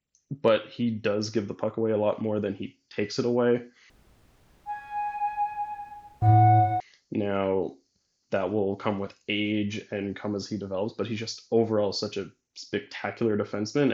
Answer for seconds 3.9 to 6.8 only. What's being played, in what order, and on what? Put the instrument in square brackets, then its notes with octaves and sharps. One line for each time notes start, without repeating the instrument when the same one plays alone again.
[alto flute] G#5
[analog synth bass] A2 [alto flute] F#5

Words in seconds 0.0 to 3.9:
but he does give the puck away a lot more than he takes it away.